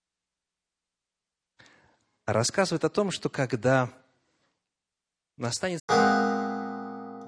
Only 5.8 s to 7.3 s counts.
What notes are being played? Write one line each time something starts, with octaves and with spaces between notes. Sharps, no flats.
A#2 G#3 B3 C4 A#4